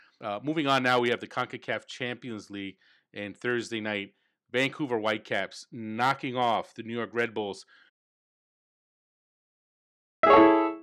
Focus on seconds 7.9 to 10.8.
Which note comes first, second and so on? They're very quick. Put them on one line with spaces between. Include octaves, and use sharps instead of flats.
E5 G#4 C#5 A4 E4